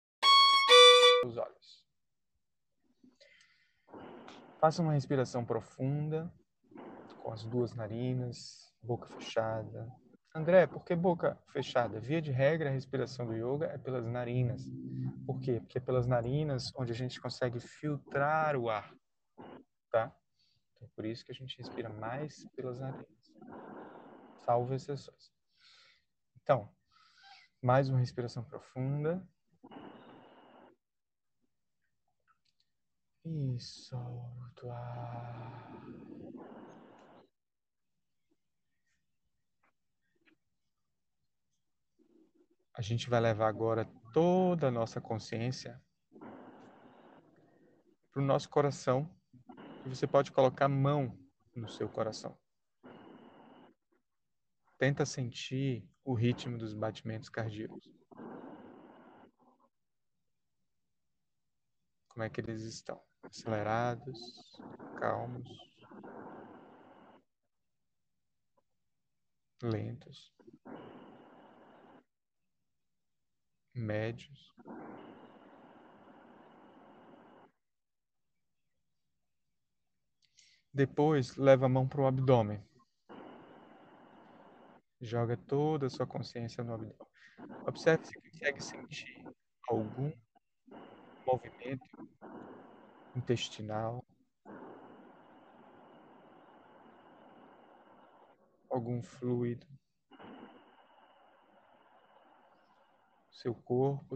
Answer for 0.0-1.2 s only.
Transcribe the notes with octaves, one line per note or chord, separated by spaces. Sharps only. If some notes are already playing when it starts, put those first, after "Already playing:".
C#6
B4 D6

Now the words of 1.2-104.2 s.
os olhos. Faça uma respiração profunda, com as duas narinas, boca fechada. André, por que boca fechada? Via de regra, a respiração do yoga é pelas narinas. Por quê? Porque é pelas narinas onde a gente consegue filtrar o ar, tá? Então, por isso que a gente respira mais pelas narinas, salvo exceções. Então, mais uma respiração profunda. E solta o ar. A gente vai levar agora toda a nossa consciência para o nosso coração. E você pode colocar a mão no seu coração. Tenta sentir o ritmo dos batimentos cardíacos. Como é que eles estão? Acelerados, calmos, lentos médios. Depois, leva a mão para o abdômen. Joga toda a sua consciência no abdômen. Observe se consegue sentir algum movimento intestinal, algum fluido. Seu corpo